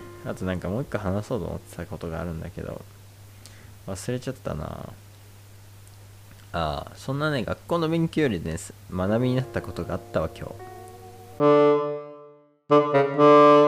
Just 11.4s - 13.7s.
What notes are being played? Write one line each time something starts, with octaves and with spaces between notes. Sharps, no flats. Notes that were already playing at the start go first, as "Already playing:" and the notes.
Already playing: D3
D3
C#3
D3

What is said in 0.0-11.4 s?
あとなんかもう一個話そうと思ってたことがあるんだけど忘れちゃったな。ああそんなね学校の勉強よりね学びになったことがあったわ今日。